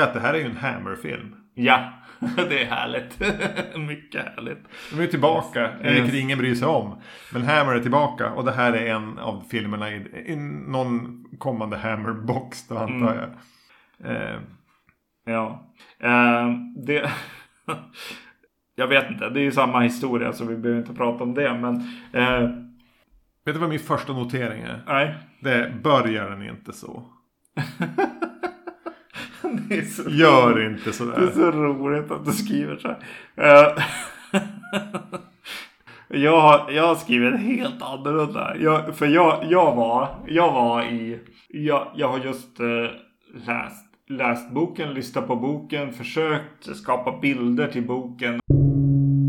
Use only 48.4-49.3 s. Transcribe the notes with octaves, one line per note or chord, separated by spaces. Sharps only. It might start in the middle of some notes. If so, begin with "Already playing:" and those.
C#3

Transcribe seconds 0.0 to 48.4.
att det här är ju en Hammer-film. ja, det är härligt. mycket härligt. De är tillbaka, Yes. vilket ingen bryr sig om. Men Hammer är tillbaka och det här är en av filmerna i, i någon kommande Hammer-box då antar jag. Eh, Ja. Eh, det... jag vet inte. Det är ju samma historia så vi behöver inte prata om det. Men eh, vet du vad min första notering är? nej. Det börjar den inte så. Det är så, Gör inte det är sådär. så roligt att du skriver så. Eh, jag, har, jag har skrivit helt annorlunda. Jag, för jag, jag, var, jag var i... Jag, jag har just eh, läst, läst boken, lyssnat på boken, försökt skapa bilder till boken.